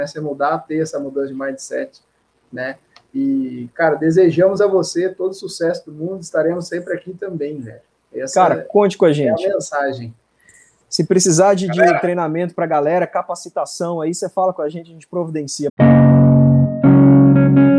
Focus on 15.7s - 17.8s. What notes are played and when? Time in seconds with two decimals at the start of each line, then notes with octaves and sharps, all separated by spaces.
15.79 F#2 C#3 A#3 C#4 D#5
16.83 C#2 C#3 F#3 C#4
17.36 C#4
17.57 C#4